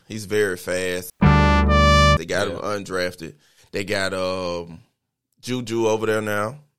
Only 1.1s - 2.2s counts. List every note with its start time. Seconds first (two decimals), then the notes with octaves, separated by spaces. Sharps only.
1.22 D2 D3 G3 D4
1.69 D5